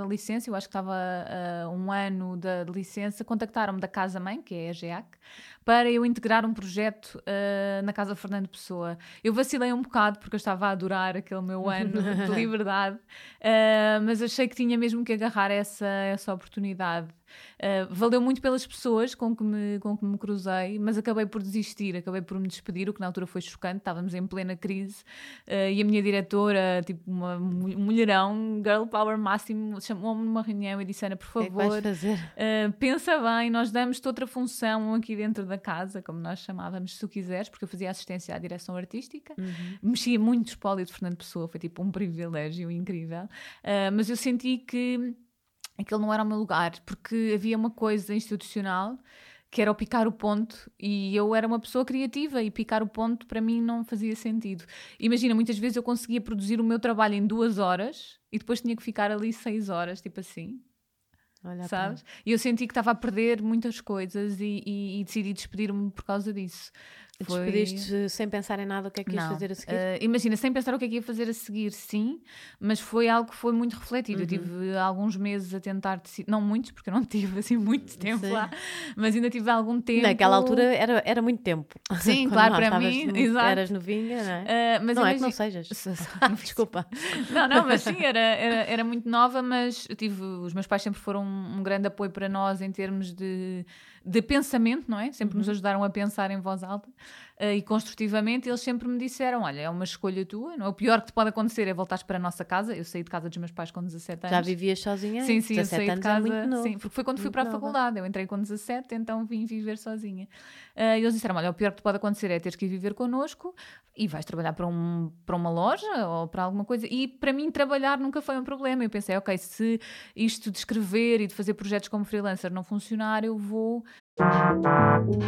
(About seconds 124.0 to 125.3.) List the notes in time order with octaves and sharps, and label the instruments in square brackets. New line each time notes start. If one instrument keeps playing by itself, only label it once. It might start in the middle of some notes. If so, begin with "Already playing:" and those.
[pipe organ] D#3 F3 [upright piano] F#3
[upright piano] E4
[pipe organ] D3 E3
[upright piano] A2
G#3